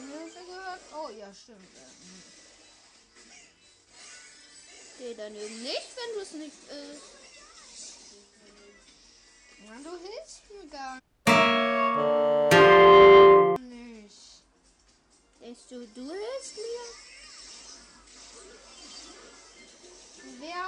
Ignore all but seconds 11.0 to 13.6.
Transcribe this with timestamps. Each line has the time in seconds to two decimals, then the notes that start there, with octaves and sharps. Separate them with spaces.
11.27 A#3 C#5 E5
11.97 D3
12.51 F3 G4 C6